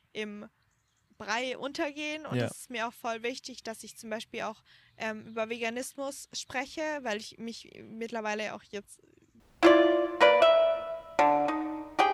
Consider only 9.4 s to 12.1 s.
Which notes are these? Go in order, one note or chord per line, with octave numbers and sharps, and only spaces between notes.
E4 F4 D5
A#3 B4 D5
E5
D3
D#4
G4 G#4 G5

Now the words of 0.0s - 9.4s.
im Brei untergehen. Und Ja. es ist mir auch voll wichtig, dass ich zum Beispiel auch ähm, über Veganismus spreche, weil ich mich mittlerweile auch jetzt